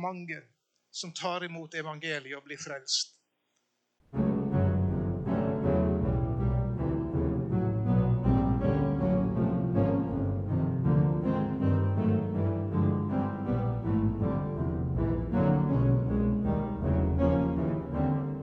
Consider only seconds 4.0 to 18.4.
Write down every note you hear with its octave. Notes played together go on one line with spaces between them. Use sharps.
C#2 C#3 F#3 A3
G1 F#2 C#3 F#3
G1 F2 C3
G2 D3 F#3 A3 C#4
E2 C#3 F#3 A3
B1 A2 E3 G3
B1 A#2 G3
D2 C3 E3
F1 D#2 C#3 E3
A1 A2 F#3
B1 A#2 F#3 B3
A#1 G#2 D#3 G3 C4
D2 D3 G3 A#3 C#4
A1 A2 F#3 A#3 C#4
C2 C3 F3 A3
G#1 G#2 F3 A#3 C#4
G1 F2 C3
F2 C3 D#3
D2 D3 F3 A#3
G#2 D#3 G#3 C4
G2 D#3 G3 C4
G#2 D#3 F#3 A3
G2 E3 G3
G2 D3 F3 G#3
G#2 E3 G3 C4
A#1 A#2 G3 B3
A1 G#2 E3 A3
F2 D3 G3
F1 E2 C3
A#1 G#2 E3
F2 D3 F#3 A#3
B1 B2 G#3 C#4
C2 B2 G#3
D#2 D#3 G3
F1 E2 C#3 F#3
D#2 C#3 F3 A#3 C#4
D#2 C#3 E3
D#2 D3 G3 C4